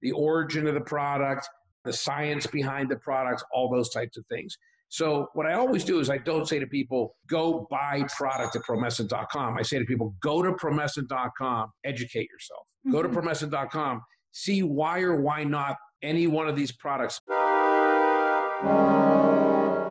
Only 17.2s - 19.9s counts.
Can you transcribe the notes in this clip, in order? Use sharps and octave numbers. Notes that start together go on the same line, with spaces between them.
D#4 G4 A#4 B4 F5
F#2 D#3 G3 G#3 C#4